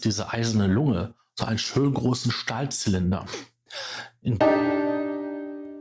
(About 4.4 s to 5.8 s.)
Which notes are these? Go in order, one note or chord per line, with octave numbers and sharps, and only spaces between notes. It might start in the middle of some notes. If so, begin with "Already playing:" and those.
D4 D#4 G4 E5